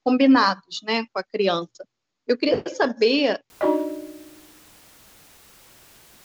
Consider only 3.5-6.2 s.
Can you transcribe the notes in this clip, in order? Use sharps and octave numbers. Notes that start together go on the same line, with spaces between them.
D4 D#4 F#4 D5 D#5